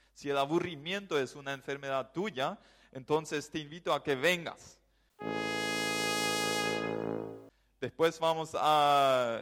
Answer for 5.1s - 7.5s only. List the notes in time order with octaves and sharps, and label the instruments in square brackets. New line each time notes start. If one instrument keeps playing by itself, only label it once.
[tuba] A1 [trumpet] G#4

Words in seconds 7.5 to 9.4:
Después vamos a...